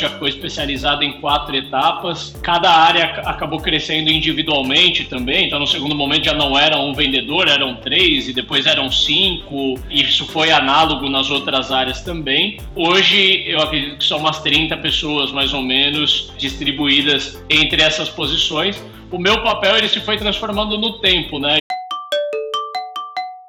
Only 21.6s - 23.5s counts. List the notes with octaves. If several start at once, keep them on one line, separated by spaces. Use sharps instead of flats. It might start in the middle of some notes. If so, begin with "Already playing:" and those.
F#5
D6
D5
A4
D6
F#5
D6
F#5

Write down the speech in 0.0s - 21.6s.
já ficou especializado em quatro etapas. Cada área acabou crescendo individualmente também, então no segundo momento já não era um vendedor, eram três, e depois eram cinco, isso foi análogo nas outras áreas também. Hoje eu acredito que são umas 30 pessoas mais ou menos distribuídas entre essas posições o meu papel ele se foi transformando no tempo, né?